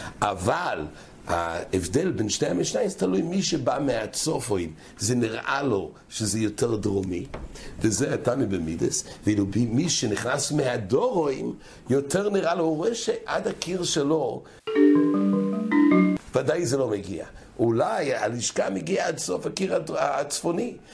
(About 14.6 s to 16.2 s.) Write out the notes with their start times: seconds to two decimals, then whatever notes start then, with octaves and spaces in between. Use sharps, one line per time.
14.67 A4
14.75 D4 G4
14.95 E3
15.14 G3
15.33 E3
15.53 A3
15.72 D4 E4
15.91 F#3 F#4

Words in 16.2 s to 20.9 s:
ודאי זה לא מגיע. אולי הלשכה מגיעה עד סוף הקיר הצפוני.